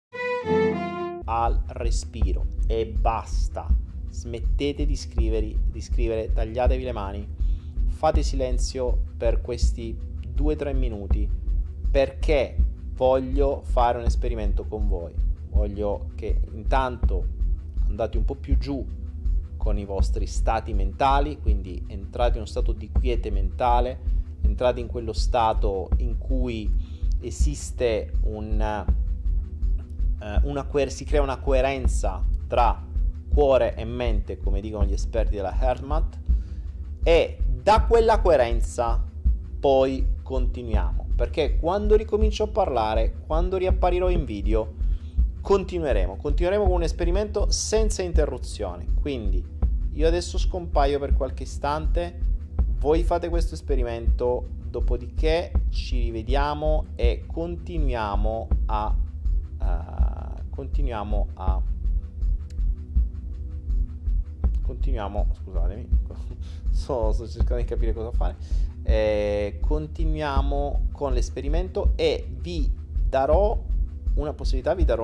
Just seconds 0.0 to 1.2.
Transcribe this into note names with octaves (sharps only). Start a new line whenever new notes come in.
B4
F2 E3 G3 B3 A4
F4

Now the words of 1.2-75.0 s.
al respiro e basta. Smettete di, scrivere, di scrivere, tagliatevi le mani, fate silenzio per questi 2-3 minuti perché voglio fare un esperimento con voi. Voglio che intanto andate un po' più giù con i vostri stati mentali, quindi entrate in uno stato di quiete mentale, entrate in quello stato in cui esiste un, eh, una, si crea una coerenza tra cuore e mente, come dicono gli esperti della Hermat, e da quella coerenza poi continuiamo, perché quando ricomincio a parlare, quando riapparirò in video, continueremo, continueremo con un esperimento senza interruzioni, quindi io adesso scompaio per qualche istante. Voi fate questo esperimento, dopodiché ci rivediamo e continuiamo a uh, continuiamo a continuiamo scusatemi sto, sto, cercando di capire cosa fare. Eh, continuiamo con l'esperimento e vi darò una possibilità vi darò